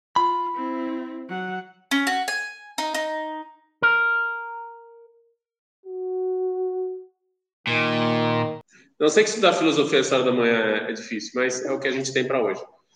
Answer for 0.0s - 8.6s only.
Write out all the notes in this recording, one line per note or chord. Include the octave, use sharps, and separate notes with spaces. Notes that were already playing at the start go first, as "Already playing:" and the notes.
F4 B5
C4 E4
F#3 F#5
C#4
F#4
G#5
D#4
D#4
A#4
F#4
A#2 D#3